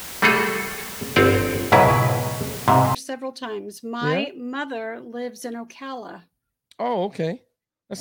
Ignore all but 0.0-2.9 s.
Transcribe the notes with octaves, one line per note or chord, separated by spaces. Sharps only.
G3 A3 F#4 G#4 A4
G1 C4 F#4 C#5 D5
C#2 G#2 B2 F#3 E4 B4
G#2 C3